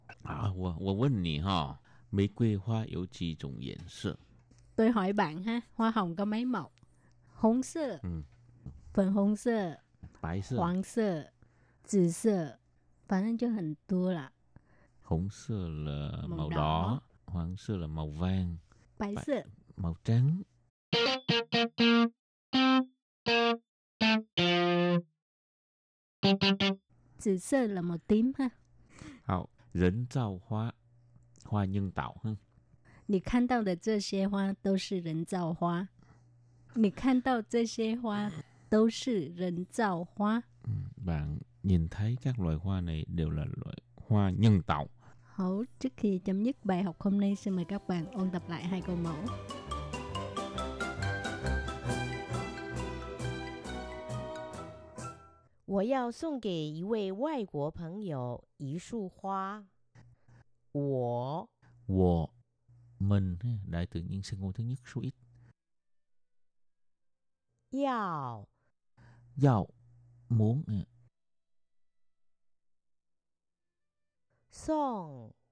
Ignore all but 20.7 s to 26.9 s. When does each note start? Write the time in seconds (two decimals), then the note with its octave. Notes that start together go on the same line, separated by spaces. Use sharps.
20.94 A#3
21.06 C4
21.31 A#3
21.54 A#3
21.80 A#3
22.54 C4
23.28 A#3
24.02 A3
24.39 F3
26.24 G3
26.42 G3
26.61 G3